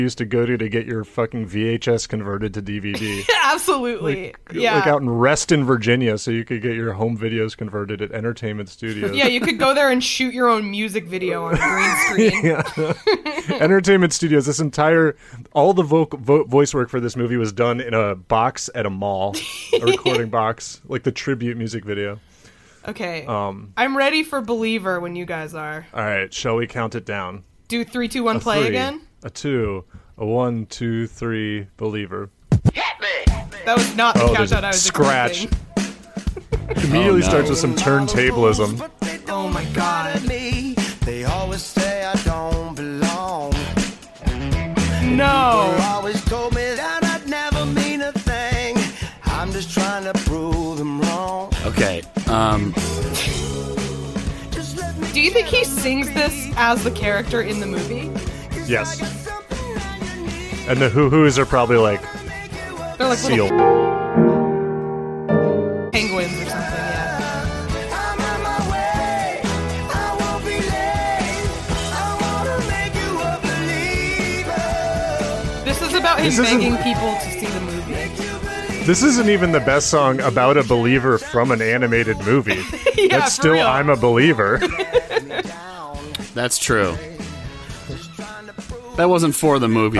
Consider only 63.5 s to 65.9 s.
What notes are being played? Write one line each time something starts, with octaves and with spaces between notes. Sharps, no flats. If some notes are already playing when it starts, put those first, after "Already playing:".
Already playing: C2 A#2 G#3 F4 G#4
G4 A#4
D#2 D#3 G3
G2 D#3 G#3 A#4 D5